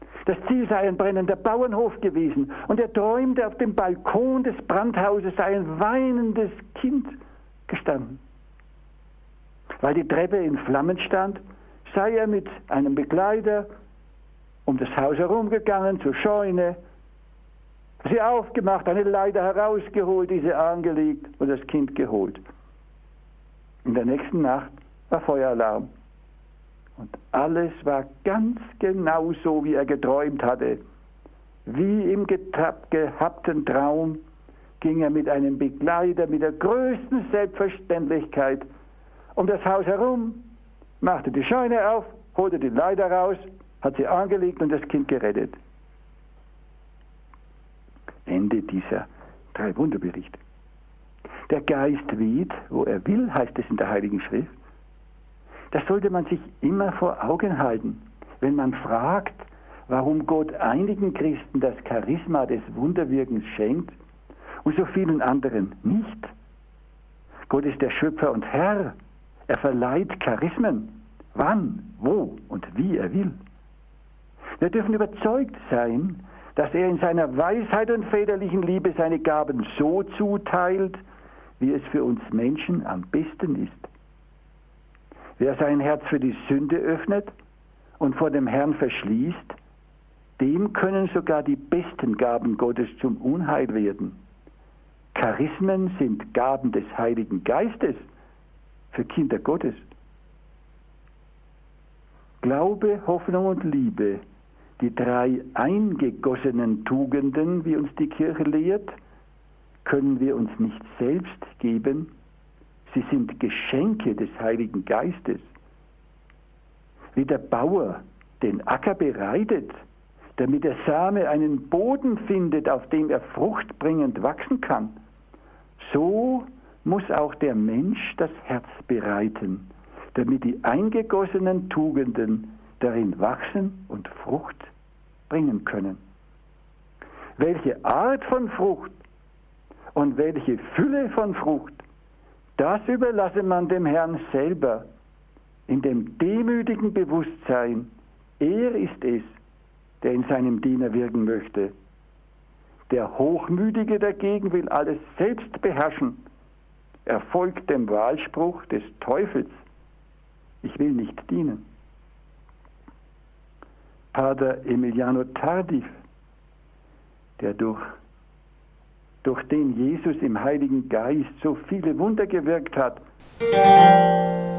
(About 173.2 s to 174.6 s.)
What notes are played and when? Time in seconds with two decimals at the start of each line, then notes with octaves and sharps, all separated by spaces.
173.40 A#3
173.52 G3
173.64 G3
173.76 F3